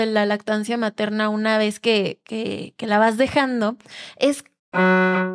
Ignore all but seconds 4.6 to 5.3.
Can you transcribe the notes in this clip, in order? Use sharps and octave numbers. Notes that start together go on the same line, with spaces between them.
F#3